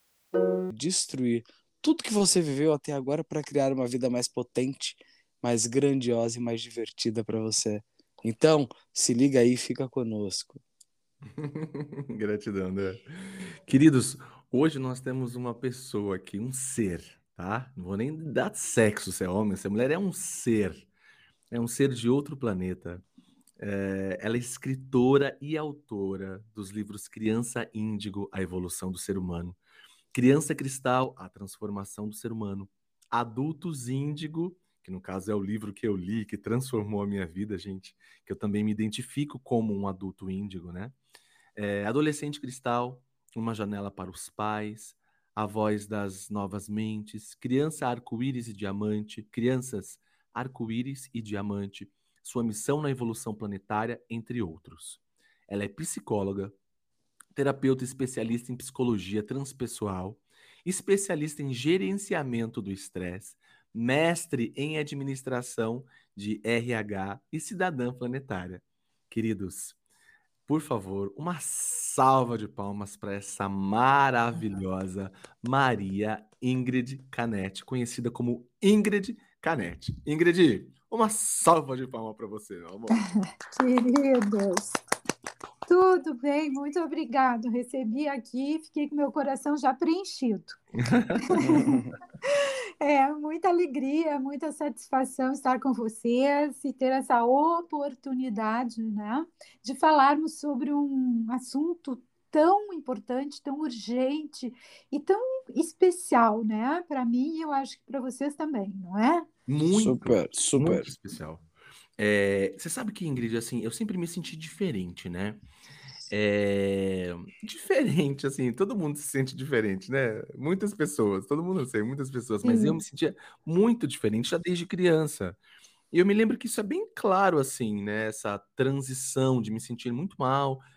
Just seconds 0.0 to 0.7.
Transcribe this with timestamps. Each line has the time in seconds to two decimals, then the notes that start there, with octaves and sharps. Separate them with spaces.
0.34 F#3 F4 A#4 C#5